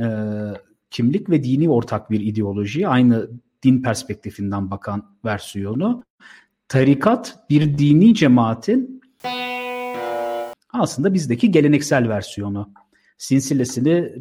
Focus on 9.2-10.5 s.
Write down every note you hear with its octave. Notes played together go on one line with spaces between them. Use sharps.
B3
A#2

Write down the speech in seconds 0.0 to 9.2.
e, kimlik ve dini ortak bir ideoloji. Aynı din perspektifinden bakan versiyonu. Tarikat bir dini cemaatin